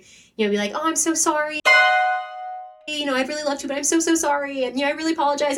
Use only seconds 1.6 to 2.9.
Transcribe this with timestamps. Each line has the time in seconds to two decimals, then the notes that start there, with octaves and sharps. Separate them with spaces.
1.65 D#5 F#5 C6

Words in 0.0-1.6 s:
you know, be like, oh, I'm so sorry.